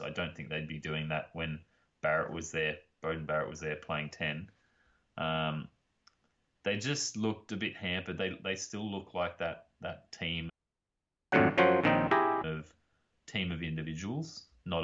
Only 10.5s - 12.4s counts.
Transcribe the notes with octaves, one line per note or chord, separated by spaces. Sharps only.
G#1 F2 A2 D3 F#3 F#5
F#2 F3 F#3 C5 C#5 F#5
A#1 A#2 D#3 C4 D#4
E4 G4 G#4 A#5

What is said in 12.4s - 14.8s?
of team of individuals, not